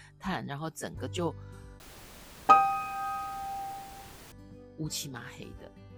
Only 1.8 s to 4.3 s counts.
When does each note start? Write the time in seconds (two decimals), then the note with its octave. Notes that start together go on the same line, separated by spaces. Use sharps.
2.49 G5 D#6